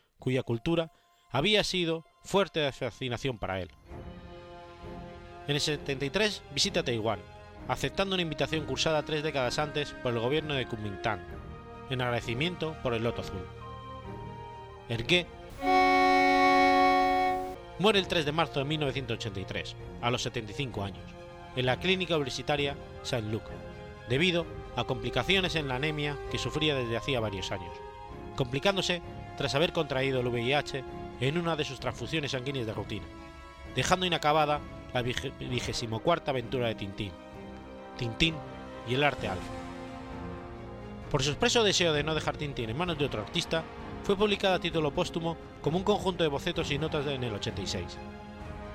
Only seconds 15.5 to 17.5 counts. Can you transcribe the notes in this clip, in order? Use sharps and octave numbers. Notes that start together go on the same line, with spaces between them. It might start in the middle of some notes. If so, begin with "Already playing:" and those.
C#4 F#4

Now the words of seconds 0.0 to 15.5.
cuya cultura había sido fuerte de fascinación para él. En el 73 visita Taiwán, aceptando una invitación cursada tres décadas antes por el gobierno de Kuomintang, en agradecimiento por el loto azul. Ergué